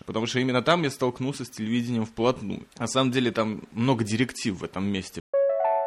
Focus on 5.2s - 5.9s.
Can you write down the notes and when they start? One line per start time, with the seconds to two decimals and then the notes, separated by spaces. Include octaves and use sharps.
5.34 C#5
5.49 E5
5.60 F#5
5.64 A5